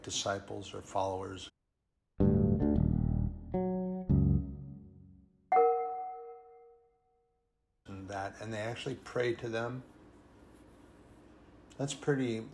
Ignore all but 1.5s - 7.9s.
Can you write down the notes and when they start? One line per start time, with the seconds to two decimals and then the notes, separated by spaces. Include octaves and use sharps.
2.20 D1 D2 G2
2.60 D2 D3
2.76 D#1
3.54 F#3
4.09 C#2 F#2
5.52 A#4 F#5